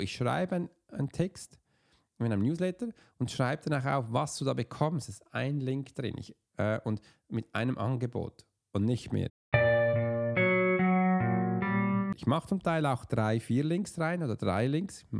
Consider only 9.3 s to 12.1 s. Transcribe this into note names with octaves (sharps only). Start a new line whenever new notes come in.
A#2 D5
A#2
F#3 C#5
F#3
A#2
G3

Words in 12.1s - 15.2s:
Ich mache zum Teil auch drei, vier Links rein oder drei Links.